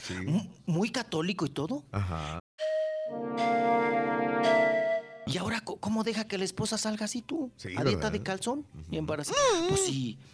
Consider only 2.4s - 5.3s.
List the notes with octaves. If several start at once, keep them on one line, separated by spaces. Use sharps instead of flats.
D#5
C2 D3 A#3
F5
E5